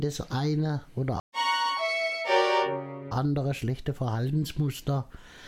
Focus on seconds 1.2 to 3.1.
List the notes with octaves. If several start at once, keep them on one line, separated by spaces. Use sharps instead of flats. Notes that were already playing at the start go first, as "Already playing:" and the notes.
A#5 C#6 F#6
E5 C#7
F#4 G4 A#4 C#5 D5 G5
C#3